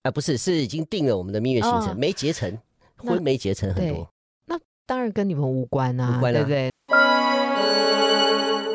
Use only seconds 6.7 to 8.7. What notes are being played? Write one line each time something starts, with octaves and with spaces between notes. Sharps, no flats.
B3 C#4 C#5 D#5 B5 F6
G#3 A4 D5 F#6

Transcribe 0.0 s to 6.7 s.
啊，不是，是已经定了我们的蜜月行程，哦没结成，婚没结成很多。那，当然跟你们无关啊，无关啊对不对？